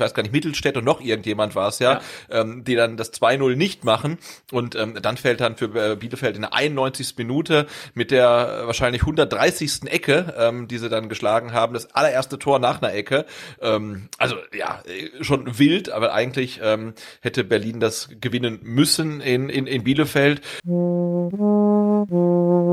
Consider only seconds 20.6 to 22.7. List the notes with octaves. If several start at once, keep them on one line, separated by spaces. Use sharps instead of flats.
F3
G3
G#3
F3